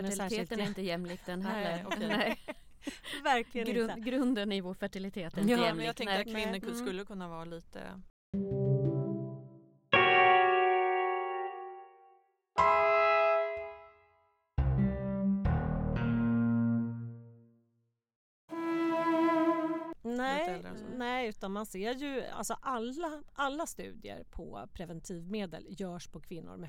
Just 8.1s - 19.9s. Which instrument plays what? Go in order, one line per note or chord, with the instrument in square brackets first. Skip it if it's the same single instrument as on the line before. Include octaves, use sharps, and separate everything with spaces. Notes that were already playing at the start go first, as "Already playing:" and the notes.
[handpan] G3
C3
C#3
E4
[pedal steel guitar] F#4 G4 A#4 C#5
[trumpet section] G#4 E5 [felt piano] B5 C6
[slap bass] C2
G3
D#1
A#2
[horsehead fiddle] E4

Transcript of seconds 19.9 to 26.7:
Nej, äldre än så. nej, utan man ser ju alltså alla, alla studier på preventivmedel görs på kvinnor med